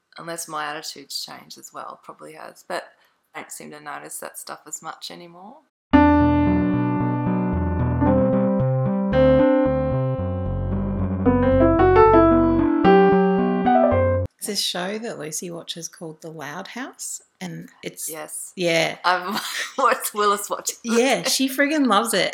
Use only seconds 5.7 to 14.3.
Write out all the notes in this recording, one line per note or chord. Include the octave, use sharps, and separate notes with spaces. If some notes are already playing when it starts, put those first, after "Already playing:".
E2 D4
B2
F#3
B2
B2
F#3
E2
B2
D4
G3 C4
G3
C3
G3
D2 C4
D4
D2
C3
F#2
F#1
G3
F#2
F#1 B3
C4
F#1
E4
F#1 F#4
A4
F#1
E4
B3
D4
F#3 G4
F#3
B3
B3 F#5
E5
D5
F#2 C5